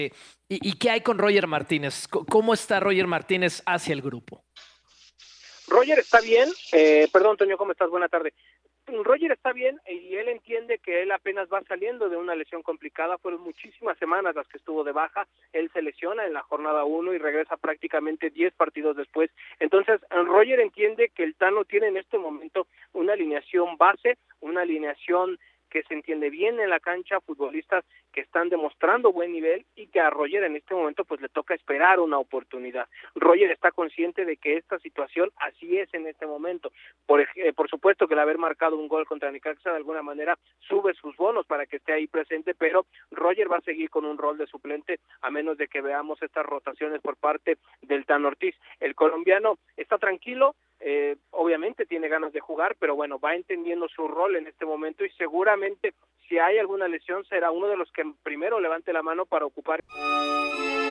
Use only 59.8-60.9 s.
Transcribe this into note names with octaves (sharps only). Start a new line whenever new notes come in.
D4 F#4 A4 D#6
C#4 F4 A4 E6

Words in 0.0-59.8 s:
Eh, y, qué hay con Roger Martínez? ¿Cómo está Roger Martínez hacia el grupo? Roger está bien. Eh, perdón, Antonio, ¿cómo estás? Buena tarde. Roger está bien y él entiende que él apenas va saliendo de una lesión complicada. Fueron muchísimas semanas las que estuvo de baja. Él se lesiona en la jornada 1 y regresa prácticamente 10 partidos después. Entonces, Roger entiende que el Tano tiene en este momento una alineación base, una alineación que se entiende bien en la cancha, futbolistas que están demostrando buen nivel y que a Roger en este momento pues le toca esperar una oportunidad. Roger está consciente de que esta situación así es en este momento. Por, eh, por supuesto que el haber marcado un gol contra Necaxa de alguna manera sube sus bonos para que esté ahí presente, pero Roger va a seguir con un rol de suplente a menos de que veamos estas rotaciones por parte del Tan Ortiz. El colombiano está tranquilo, eh, obviamente tiene ganas de jugar, pero bueno, va entendiendo su rol en este momento y seguramente si hay alguna lesión será uno de los que primero levante la mano para ocupar